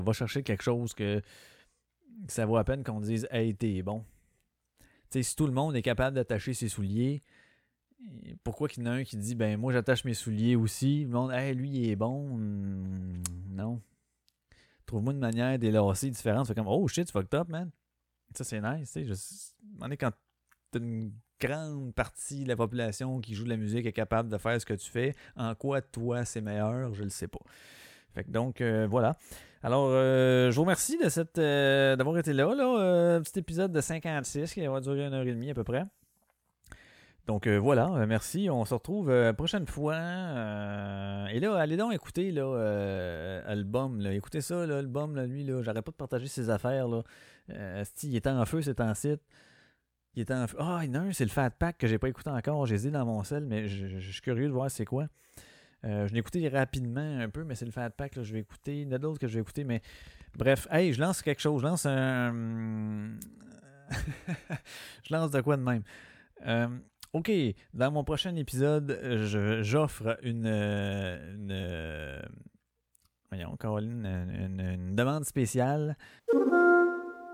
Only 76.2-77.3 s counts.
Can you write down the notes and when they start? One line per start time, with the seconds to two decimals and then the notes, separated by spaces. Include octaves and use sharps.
76.28 A#4
76.34 C#4
76.39 G4
76.45 C4
76.50 F4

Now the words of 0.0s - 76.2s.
Va chercher quelque chose que, ça vaut à peine qu'on dise, hey, t'es bon. Tu sais, si tout le monde est capable d'attacher ses souliers, pourquoi qu'il y en a un qui dit, ben, moi, j'attache mes souliers aussi? Le monde, hey, lui, il est bon. Hmm, non. Trouve-moi une manière d'élasser différente. Fait comme, oh shit, tu fucked up, man. Ça, c'est nice, tu sais. Je m'en est quand t'as une grande partie de la population qui joue de la musique est capable de faire ce que tu fais. En quoi, toi, c'est meilleur, je le sais pas. Fait que donc, euh, voilà. Alors, euh, je vous remercie de cette euh, d'avoir été là, là. Euh, petit épisode de 56 qui va durer une heure et demie à peu près. Donc euh, voilà, euh, merci. On se retrouve euh, prochaine fois. Euh, et là, allez donc écouter là, euh, album. Là. Écoutez ça, l'album, là, lui, là, j'arrête pas de partager ses affaires. Là. Asti, il était en feu, c'est en site. Il était en feu. Ah, il y en a un, c'est le Fat Pack que j'ai pas écouté encore. J'ai dans mon sel, mais je, suis curieux de voir c'est quoi. Je l'ai écouté rapidement un peu, mais c'est le Fat Pack, là, je vais écouter. Il y en a d'autres que je vais écouter, mais bref. Hey, je lance quelque chose. Je lance un. je lance de quoi de même. Euh, OK, dans mon prochain épisode, j'offre une, euh, euh, voyons, Caroline, une, demande spéciale.